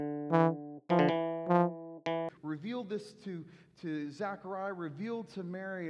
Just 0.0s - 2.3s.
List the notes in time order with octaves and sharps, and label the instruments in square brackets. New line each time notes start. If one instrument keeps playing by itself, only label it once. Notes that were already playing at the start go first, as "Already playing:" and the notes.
Already playing: [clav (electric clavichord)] D3
[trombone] E3
[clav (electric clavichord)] E3 [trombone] F3
[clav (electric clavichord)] D3
E3
[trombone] F3
[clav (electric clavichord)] E3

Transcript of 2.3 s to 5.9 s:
revealed this to, to Zachariah, revealed to Mary,